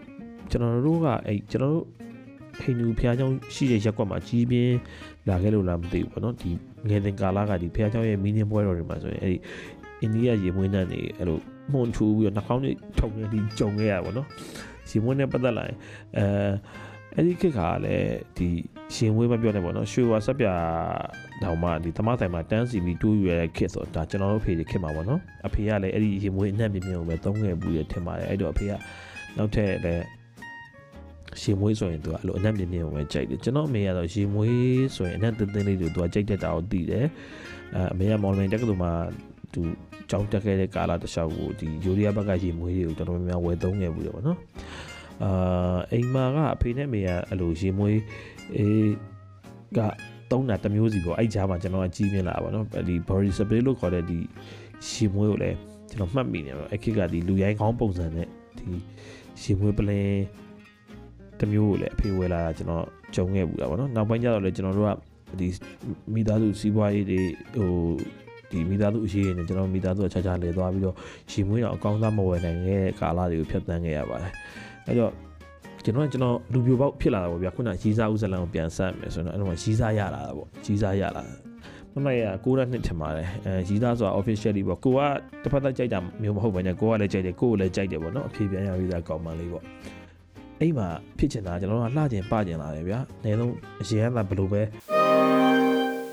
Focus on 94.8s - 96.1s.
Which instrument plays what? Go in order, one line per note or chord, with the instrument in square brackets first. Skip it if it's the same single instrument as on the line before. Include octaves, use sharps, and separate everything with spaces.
[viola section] D#3 G3 C4 D#5
G5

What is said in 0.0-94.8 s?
ကျွန်တော်တို့ကအဲကျွန်တော်တို့ဟိန္ဒူဘုရားကျောင်းရှိတဲ့ရက်ကွက်မှာကြီးပြင်းလာခဲ့လို့လားမသိဘူးပေါ့နော်ဒီငယ်စဉ်ကာလကဒီဖျားเจ้าရဲ့မင်းင်းပွဲတော်တွေမှာဆိုရင်အဲ့ဒီအိန္ဒိယရေမွေးနှံ့နေအဲ့လိုမှုန်ထူပြီးတော့နှာခေါင်းတွေထုံနေဒီကြုံခဲ့ရပါတော့ရေမွေးနဲ့ပတ်သက်လာရင်အဲအဲ့ဒီခေတ်ကလည်းဒီရှင်ဝေးမပြောနဲ့ပေါ့နော်ရွှေဝါဆက်ပြတောင်မှဒီသမားဆိုင်မှာတန်းစီပြီးတူးယူရတဲ့ခေတ်ဆိုဒါကျွန်တော်တို့ဖေးခေတ်မှာပေါ့နော်အဖေကလည်းအဲ့ဒီရင်မွေးအနှံ့ပြင်းပြင်းကိုပဲသုံးခဲ့ဘူးရထင်ပါတယ်အဲ့တော့အဖေကနောက်ထပ်လည်းရှင်မွေးဆိုရင်သူကအဲ့လိုအနှံ့ပြင်းပြင်းကိုပဲကြိုက်တယ်ကျွန်တော်အမေကတော့ရှင်မွေးဆိုရင်အနှံ့တင်းတင်းလေးတွေသူကကြိုက်တတ်တာကိုသိတယ်အဲအမေကမော်လမြိုင်တက္ကသိုလ်မှာသူကြောင်းတက်ခဲ့တဲ့ကာလတစ်လျှောက်ကိုဒီယူရီးယားဘက်ကရေမွေးတွေကိုတော်တော်များများဝယ်သုံးခဲ့ဘူးရပါတော့အာအိမ်မာကအဖေနဲ့မေကအဲ့လိုရေမွေးအေးက တုံးတာတစ်မျိုးစီပေါ့အဲ့ကြားမှာကျွန်တော်ကကြီးမြင်လာပါတော့ဒီ body spray လို့ခေါ်တဲ့ဒီ ရေမွေးကိုလည်းကျွန်တော်မှတ်မိနေတော့အဲ့ခေတ်ကဒီလူရိုင်းခေါင်းပုံစံနဲ့ဒီရေမွေးပလင်းတစ်မျိုးကိုလည်းအဖေဝယ်လာတာကျွန်တော်ကြုံခဲ့ဘူးတာပေါ့နော်နောက်ပိုင်းကျတော့လည်းကျွန်တော်တို့ကဒီမိသားစုစီးပွားရေးတွေဟိုဒီမိသားစုအရေးနဲ့ကျွန်တော်မိသားစုကခြားခြားလဲသွားပြီးတော့ရှီမွေးတော့အကောင်းစားမဝယ်နိုင်တဲ့ကာလတွေကိုဖြတ်သန်းခဲ့ရပါတယ်အဲ့တော့ကျွန်တော်ကကျွန်တော်လူပြိုပေါက်ဖြစ်လာတာပေါ့ဗျာခုနရီးစားဥဇလန်ကိုပြန်ဆက်မယ်ဆိုတော့အဲ့တော့ရီးစားရလာတာပေါ့ရီးစားရလာ မမရကိုရနှစ်ထင်ပါတယ်အဲရီးသားဆိုတာ officially ပေါ့ကိုက တစ်ဖက်သက်ကြိုက်တာမျိုးမဟုတ်ဘဲနဲ့ကိုကလည်းကြိုက်တယ်ကိုကိုလည်းကြိုက်တယ်ပေါ့နော်အဖြေပြန်ရပြီးသားကောင်းမှလေးပေါ့အိမ်မှာဖြစ်ချင်တာကျွန်တော်ကလှကျင်ပကျင်လာတယ်ဗျာအနည်းဆုံးအရင်ကဘယ်လိုပဲ